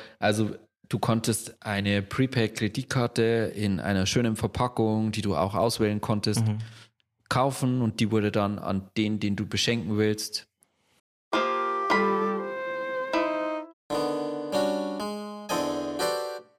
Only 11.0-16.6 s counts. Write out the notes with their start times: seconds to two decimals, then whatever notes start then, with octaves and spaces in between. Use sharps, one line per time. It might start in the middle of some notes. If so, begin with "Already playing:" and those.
11.33 F3 A#3 F4 G4
11.90 G3 F4 A4 B5
12.39 C5
13.13 D#4 E4
13.90 D3 D#3 B3
14.53 G3 C#4 D4 F#4
15.00 G#3
15.49 E2 D3 C4 A4 D#5 G#5
15.99 F#4 G4 A4 B4 C5 D5